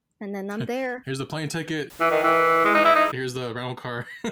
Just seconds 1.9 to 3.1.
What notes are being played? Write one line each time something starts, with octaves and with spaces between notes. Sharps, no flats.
E3
D#3
E3
G#3
D#4
E4
D#4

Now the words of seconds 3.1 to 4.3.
Here's the rental car.